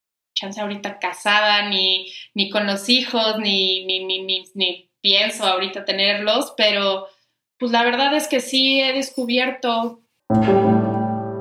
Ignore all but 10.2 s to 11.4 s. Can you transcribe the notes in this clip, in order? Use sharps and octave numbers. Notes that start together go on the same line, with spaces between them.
A2
G3
A2